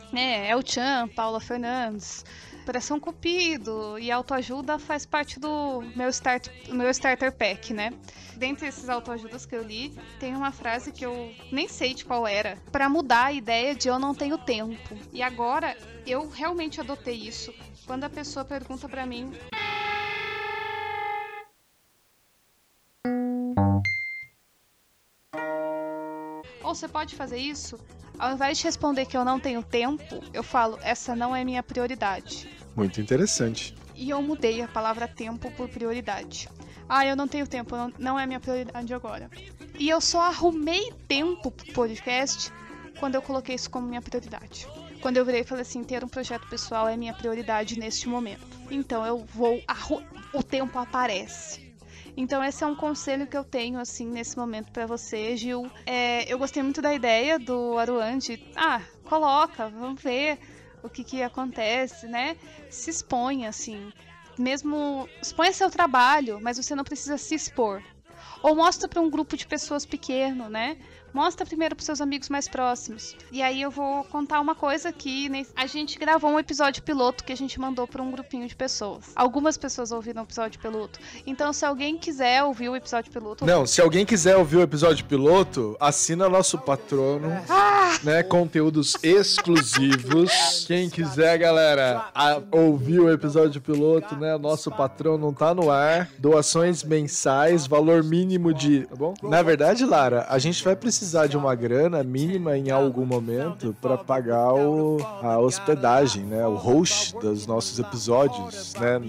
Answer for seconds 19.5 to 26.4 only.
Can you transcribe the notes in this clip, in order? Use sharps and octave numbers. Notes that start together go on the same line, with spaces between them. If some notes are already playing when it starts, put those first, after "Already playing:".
G#4 A4
B3
G2
C7
D#3 A#4